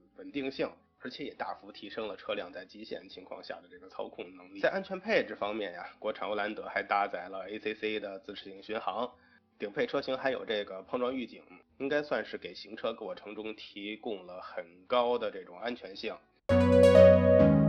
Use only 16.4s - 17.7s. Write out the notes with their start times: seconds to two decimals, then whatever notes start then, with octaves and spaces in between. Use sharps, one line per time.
16.49 F#2 F#3 B3 C#5
16.60 B4
16.72 B4
16.83 C#5
16.94 F#2 F#3 B3 D#5
17.39 D#2 D#3 G#3 C#4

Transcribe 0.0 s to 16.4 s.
稳定性，而且也大幅提升了车辆在极限情况下的这个操控能力。在安全配置方面呀，国产欧蓝德还搭载了 ACC 的自适应巡航，顶配车型还有这个碰撞预警，应该算是给行车过程中提供了很高的这种安全性。